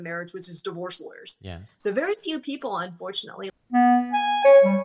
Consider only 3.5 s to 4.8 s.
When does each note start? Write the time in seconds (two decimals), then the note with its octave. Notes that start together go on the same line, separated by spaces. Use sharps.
3.73 B3
4.13 G#5
4.44 C#5
4.64 G3